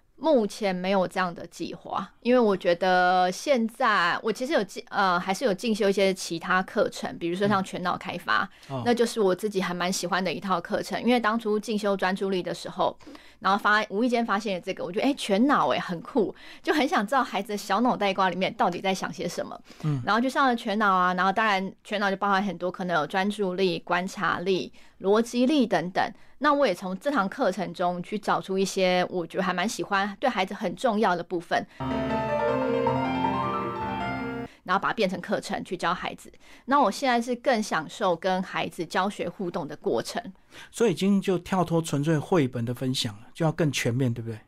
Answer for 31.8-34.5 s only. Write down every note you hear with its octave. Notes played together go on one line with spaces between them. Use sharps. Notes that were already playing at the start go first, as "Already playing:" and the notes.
Already playing: D2 C3 A#5
A3
A3 A5
A3 D5
A#4
C3 C5
A#4
A#3
C5
C3 A#5
F5
F2 G5
A5
G3 A#5
C6
A#2 D6
E6
A#2
A5
C2
G5
C3 F5
A#3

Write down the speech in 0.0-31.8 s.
目前没有这样的计划，因为我觉得现在我其实有进呃，还是有进修一些其他课程，比如说像全脑开发，哦那就是我自己还蛮喜欢的一套课程。因为当初进修专注力的时候，然后发无意间发现了这个，我觉得哎、全脑哎、很酷，就很想知道孩子的小脑袋瓜里面到底在想些什么。嗯，然后就上了全脑啊，然后当然全脑就包含很多可能有专注力、观察力、逻辑力等等。那我也从这堂课程中去找出一些我觉得还蛮喜欢、对孩子很重要的部分，